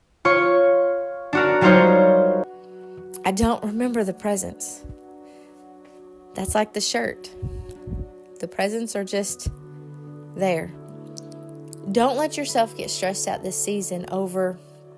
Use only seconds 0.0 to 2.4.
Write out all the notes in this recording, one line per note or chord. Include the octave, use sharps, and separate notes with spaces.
F4 C#5 C#6
D4 F#4 A#4
F#3 G3 D#4 F4 C5 C#5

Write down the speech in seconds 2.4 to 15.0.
I don't remember the presents. That's like the shirt. The presents are just there. Don't let yourself get stressed out this season over